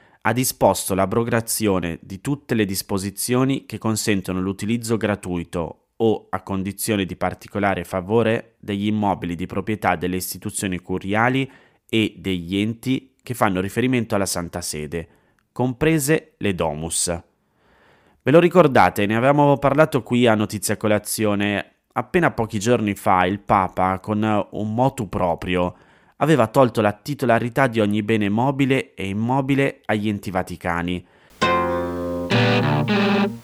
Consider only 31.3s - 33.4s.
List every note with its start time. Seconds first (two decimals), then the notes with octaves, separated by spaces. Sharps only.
31.42 F2 F#4 C5
32.31 A#2 G3 B3
32.62 D2
32.89 G3 G#3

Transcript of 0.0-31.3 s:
ha disposto l'abrogazione di tutte le disposizioni che consentono l'utilizzo gratuito o a condizione di particolare favore degli immobili di proprietà delle istituzioni curiali e degli enti che fanno riferimento alla Santa Sede, comprese le domus. Ve lo ricordate, ne avevamo parlato qui a Notizia Colazione. Appena pochi giorni fa il Papa, con un motu proprio, aveva tolto la titolarità di ogni bene mobile e immobile agli enti vaticani,